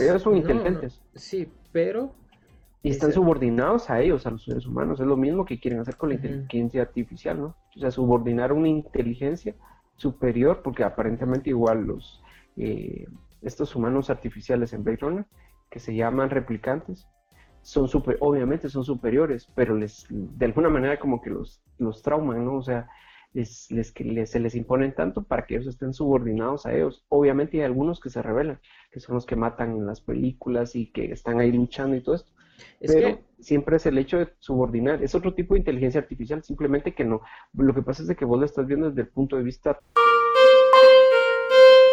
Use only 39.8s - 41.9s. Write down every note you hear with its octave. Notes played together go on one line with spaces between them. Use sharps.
A#4 D6
C5
C5 C6
A#4
C5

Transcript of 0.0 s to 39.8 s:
Ellos son inteligentes. sí, pero... Y están subordinados a ellos, a los seres humanos, es lo mismo que quieren hacer con la inteligencia artificial, ¿no? O sea, subordinar una inteligencia superior, porque aparentemente igual los... Eh, estos humanos artificiales en Blade Runner, que se llaman replicantes, son super, obviamente son superiores, pero les, de alguna manera como que los, los trauman, ¿no? O sea, les, se les imponen tanto para que ellos estén subordinados a ellos. Obviamente hay algunos que se rebelan, que son los que matan en las películas y que están ahí luchando y todo esto. pero siempre es el hecho de subordinar. Es otro tipo de inteligencia artificial, simplemente que no. Lo que pasa es de que vos lo estás viendo desde el punto de vista